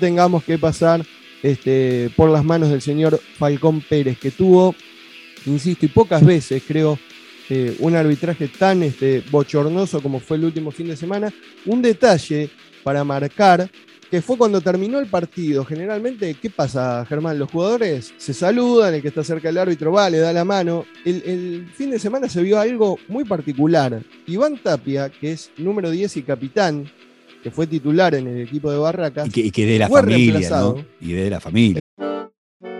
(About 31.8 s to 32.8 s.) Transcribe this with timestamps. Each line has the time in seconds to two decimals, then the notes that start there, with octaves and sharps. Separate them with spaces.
31.98 G3 A#3 D4 A4
32.62 F#3 A#3 F#4 A4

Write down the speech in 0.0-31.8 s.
tengamos que pasar este, por las manos del señor Falcón Pérez, que tuvo, insisto, y pocas veces creo, eh, un arbitraje tan este, bochornoso como fue el último fin de semana. Un detalle para marcar que fue cuando terminó el partido. Generalmente, ¿qué pasa, Germán? Los jugadores se saludan, el que está cerca del árbitro va, le da la mano. El, fin de semana se vio algo muy particular. Iván Tapia, que es número 10 y capitán, que fue titular en el equipo de Barracas. Y que, de la familia, ¿no? Y de la familia.